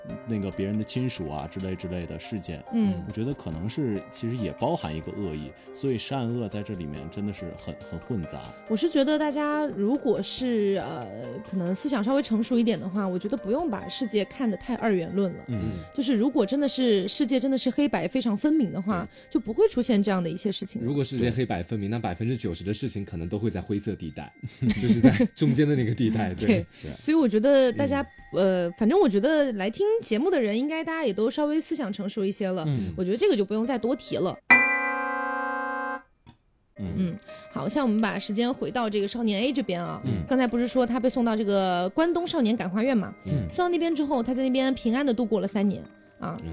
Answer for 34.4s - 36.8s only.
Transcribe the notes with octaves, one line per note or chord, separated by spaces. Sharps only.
B3 C#4 C5 B6 D7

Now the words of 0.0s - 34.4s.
那个别人的亲属啊之类之类的事件。嗯我觉得可能是其实也包含一个恶意，所以善恶在这里面真的是很很混杂。我是觉得大家如果是呃，可能思想稍微成熟一点的话，我觉得不用把世界看得太二元论了。嗯，就是如果真的是世界真的是黑白非常分明的话，就不会出现这样的一些事情。如果世界黑白分明，那百分之九十的事情可能都会在灰色地带，就是在中间的那个地带。对对，所以我觉得大家、呃，反正我觉得来听节目的人，应该大家也都稍微思想成熟一些了。嗯我觉得这个就不用再多提了。